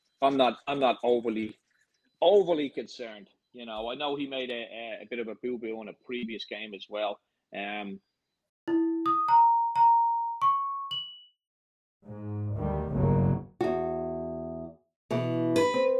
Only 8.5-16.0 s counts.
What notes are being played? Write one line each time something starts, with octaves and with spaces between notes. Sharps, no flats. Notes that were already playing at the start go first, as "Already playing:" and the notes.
E4
D#6
A#5
A#5
C#6
F#7
G#2
D2 D#3 G3
F#1 B1 G2 C#3 F#3 A#3
E2 F#4
B2 E3
B4
C4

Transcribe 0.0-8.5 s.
I'm not I'm not overly overly concerned. You know, I know he made a, a bit of a boo boo in a previous game as well. Um,